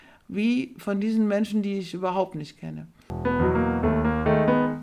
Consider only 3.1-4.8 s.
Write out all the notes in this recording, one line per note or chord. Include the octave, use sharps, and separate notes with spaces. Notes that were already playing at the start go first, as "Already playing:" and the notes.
Already playing: E1
B3
E2 B2 F#3
A#3
D#2 A3
A#3
D#3 G#3 A3
B3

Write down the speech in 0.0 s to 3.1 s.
wie von diesen Menschen, die ich überhaupt nicht kenne.